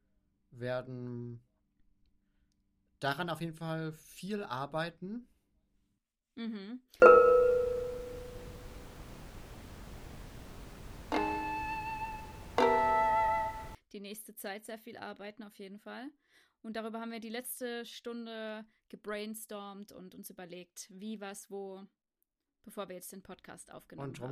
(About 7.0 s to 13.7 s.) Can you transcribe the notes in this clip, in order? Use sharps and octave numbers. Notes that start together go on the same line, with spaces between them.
A#4 B4
G#3 D4 D#4 A5
B3 G4 A#4 E5 A5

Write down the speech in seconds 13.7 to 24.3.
Die nächste Zeit sehr viel arbeiten, auf jeden Fall. Und darüber haben wir die letzte Stunde gebrainstormt und uns überlegt, wie, was, wo, bevor wir jetzt den Podcast aufgenommen und haben.